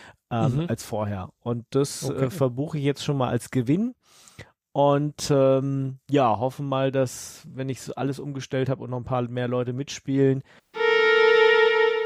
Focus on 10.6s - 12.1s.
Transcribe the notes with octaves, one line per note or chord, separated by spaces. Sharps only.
A4 A#4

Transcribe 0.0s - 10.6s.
ähm, Mhm. als vorher. Und das Okay. äh, verbuche ich jetzt schon mal als Gewinn. Und ähm, ja, hoffen mal, dass, wenn ich alles umgestellt habe und noch ein paar mehr Leute mitspielen,